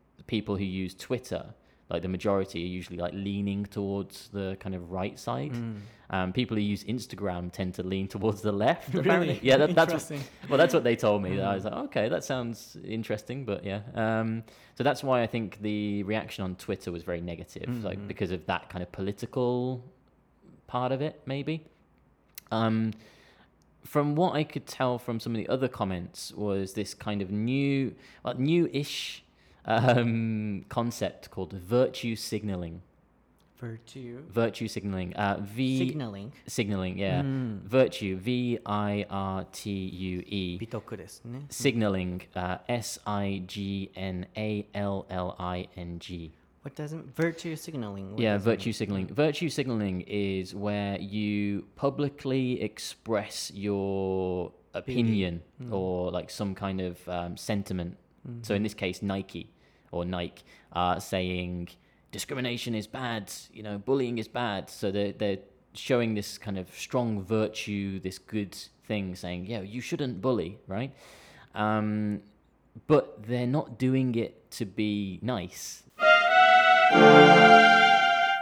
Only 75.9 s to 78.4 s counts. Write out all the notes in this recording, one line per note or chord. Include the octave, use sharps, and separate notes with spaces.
D#5 F5
E5 F#5
D3 F3 A3 F5 G5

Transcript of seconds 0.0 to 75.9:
people who use Twitter, like the majority, are usually like leaning towards the kind of right side. Um, people who use Instagram tend to lean towards the left. Apparently, Really? yeah, that, that's what, Interesting. well, that's what they told me. I was like, okay, that sounds interesting, but yeah. Um, so that's why I think the reaction on Twitter was very negative, like because of that kind of political part of it, maybe. Um, from what I could tell from some of the other comments, was this kind of new, well, new-ish um, concept called virtue signaling. virtue Virtue signaling. Uh, v signaling signaling. Yeah. Virtue. V I R T U E. 美徳ですね Signaling. Uh, S I G N A L L I N G. What doesn't virtue signaling what Yeah, does it virtue signaling. Virtue signaling is where you publicly express your opinion or like some kind of um, sentiment. So in this case, Nike or Nike are saying discrimination is bad, you know, bullying is bad. So they're, they're showing this kind of strong virtue, this good thing, saying, yeah, you shouldn't bully, right? Um, but they're not doing it to be nice.